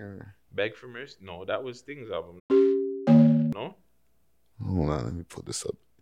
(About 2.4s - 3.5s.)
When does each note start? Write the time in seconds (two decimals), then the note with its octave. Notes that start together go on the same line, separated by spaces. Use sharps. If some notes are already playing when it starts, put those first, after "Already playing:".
2.50 C#4 G4
3.07 D#3 A#3 C#5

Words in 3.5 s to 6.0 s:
No, hold on, let me pull this up.